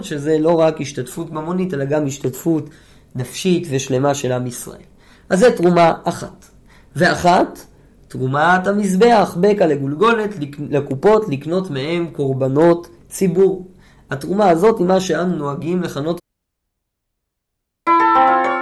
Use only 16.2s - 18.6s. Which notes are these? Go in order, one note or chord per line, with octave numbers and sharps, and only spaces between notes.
E4
A4
C4
F4
C#5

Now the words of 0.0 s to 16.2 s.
שזה לא רק השתתפות ממונית, אלא גם השתתפות נפשית ושלמה של עם ישראל. אז זה תרומה אחת. ואחת, תרומת המזבח, בקע לגולגולת, לקופות, לקנות מהם קורבנות ציבור. התרומה הזאת היא מה שאנו נוהגים לכנות